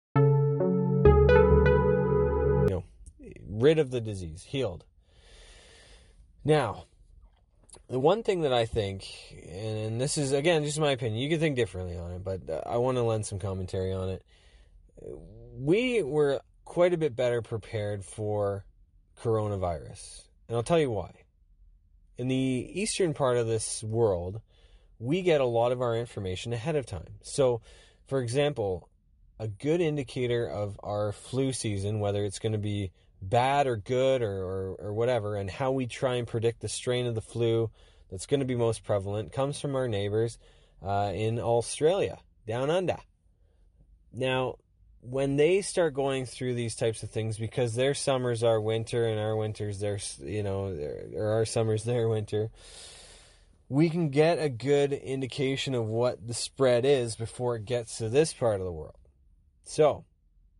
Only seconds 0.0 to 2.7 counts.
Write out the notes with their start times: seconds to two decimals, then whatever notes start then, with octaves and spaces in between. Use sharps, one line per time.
0.16 C#3 A4
0.60 F#3
1.05 D2 G#4
1.29 B4
1.35 A4
1.51 D2
1.66 B4